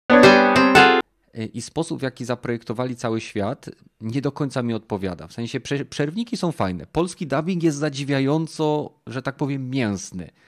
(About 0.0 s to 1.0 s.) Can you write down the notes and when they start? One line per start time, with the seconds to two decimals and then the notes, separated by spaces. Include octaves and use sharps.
0.10 B3 D4 C#5
0.23 G3 C5 G#5
0.56 C4
0.75 F4 G#4 A4 F#5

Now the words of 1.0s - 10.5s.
i sposób, w jaki zaprojektowali cały świat, nie do końca mi odpowiada. W sensie przerwniki są fajne. Polski dubbing jest zadziwiająco, że tak powiem, mięsny.